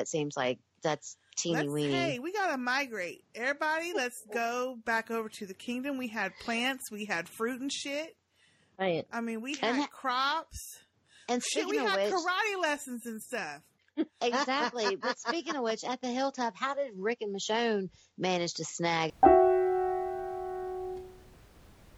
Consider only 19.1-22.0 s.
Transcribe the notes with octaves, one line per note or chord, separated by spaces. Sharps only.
F#4 E5 F#5 G5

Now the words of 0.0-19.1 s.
It seems like that's teeny Let's, weeny. hey, we gotta migrate. Everybody, let's go back over to the kingdom. We had plants, we had fruit and shit. Right. I mean, we had ha- crops. And Shit, we had which, karate lessons and stuff. Exactly. But speaking of which, at the hilltop, how did Rick and Michonne manage to snag